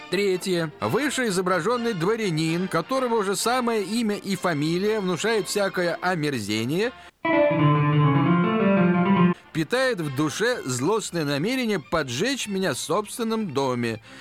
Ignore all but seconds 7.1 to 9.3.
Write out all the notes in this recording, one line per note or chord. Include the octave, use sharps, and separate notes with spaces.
E4
D4
E3
D3
D3
D3
C#3
E3
F3
A3
G3
F3
F3
G3
F3